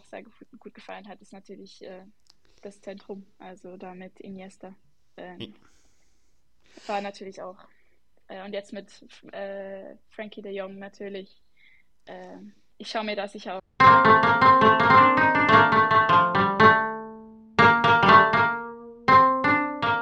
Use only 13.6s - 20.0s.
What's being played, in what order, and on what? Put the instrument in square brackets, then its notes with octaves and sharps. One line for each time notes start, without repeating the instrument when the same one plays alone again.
[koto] C4
A#3
A3
A#3
C4
A3
A#3
C4
D4
D#4
D4
A3 A#3
A3
A3
F3
G3
A3
A#3
A#3
G3
A3
A#3
C4
D4
A#3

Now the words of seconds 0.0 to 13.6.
sehr gut, gut gefallen hat, ist natürlich äh, das Zentrum, also da mit Iniesta. Ähm, ja. War natürlich auch. Äh, und jetzt mit äh, Frankie de Jong natürlich. Äh, ich schaue mir da sicher